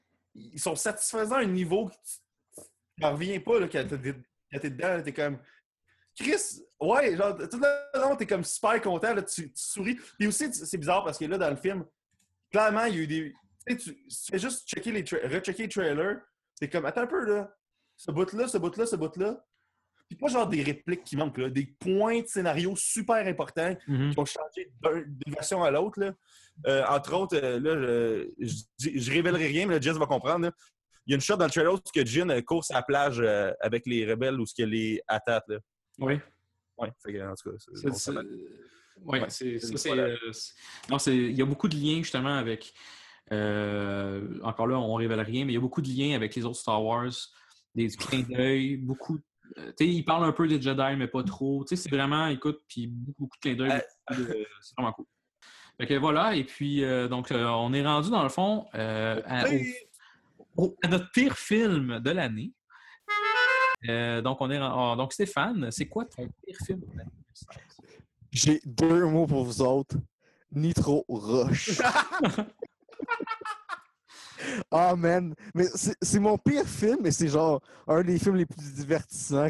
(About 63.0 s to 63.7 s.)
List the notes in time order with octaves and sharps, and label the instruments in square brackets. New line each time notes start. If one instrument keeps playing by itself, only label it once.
[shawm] G#4
A4
B4
C5
C5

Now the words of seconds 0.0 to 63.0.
ils sont satisfaisants à un niveau que tu n'en reviens pas là, quand t'es dedans, t'es comme. Chris, ouais, genre, tout le long, t'es comme super content, là, tu, tu souris. Puis aussi, c'est bizarre parce que là, dans le film, clairement, il y a eu des. Tu sais, tu, tu fais juste checker les tra- rechecker les trailers, t'es comme, attends un peu, là. Ce bout-là, ce bout-là, ce bout-là. Puis pas genre des répliques qui manquent, là, des points de scénario super importants Mhm. qui ont changé d'un- d'une version à l'autre. Euh, entre autres, euh, là, je, je, je révélerai rien, mais là, Jess va comprendre. là. Il y a une shot dans le trailer où que Jin euh, court sur la plage euh, avec les rebelles ou ce qu'il les attaque. Là. Oui. Que, en tout cas, c'est- C'est- non, c'est- il y a beaucoup de liens justement avec. encore là, on révèle rien, mais il y a beaucoup de liens avec les autres Star Wars, des clins d'œil, beaucoup. euh, tu sais, ils parlent un peu des Jedi, mais pas trop. Tu sais, c'est vraiment, écoute, puis beaucoup, beaucoup de clins d'œil. Euh, c'est vraiment cool. Fait que voilà, et puis euh, donc on est rendu dans le fond à, au- au- à notre pire film de l'année.